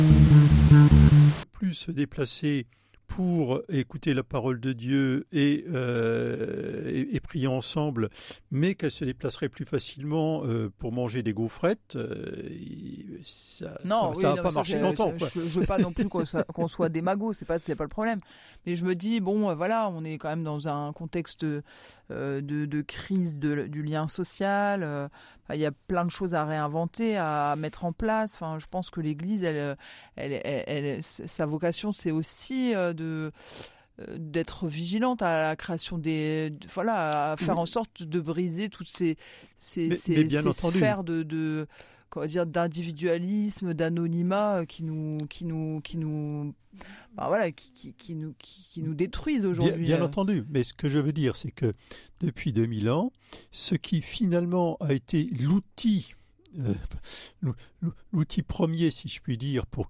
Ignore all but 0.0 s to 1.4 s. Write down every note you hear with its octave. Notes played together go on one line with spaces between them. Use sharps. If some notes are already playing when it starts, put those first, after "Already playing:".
Already playing: D#3
D2
D3
D2
D3
D2
D3